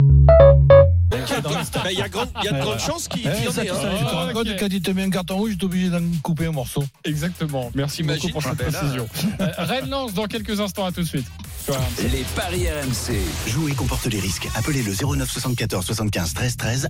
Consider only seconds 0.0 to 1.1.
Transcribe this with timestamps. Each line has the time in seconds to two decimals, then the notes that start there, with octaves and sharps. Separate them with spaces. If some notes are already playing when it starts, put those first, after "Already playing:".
Already playing: C#3
0.10 C#2
0.29 E5
0.40 C#3 C#5
0.70 F2 C#5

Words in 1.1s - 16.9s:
il y a, de- ben, il y a grande- il y a de grandes chances qu'il y en ait. Ah, quand il te met un carton rouge, tu es obligé d'en couper un morceau. Exactement. Merci Imagine, beaucoup pour cette ben là- précision. Euh, Rennes lance dans quelques instants. À tout de suite. Les paris RMC. Jouer comporte les risques. Appelez le 09 74 75 13 13.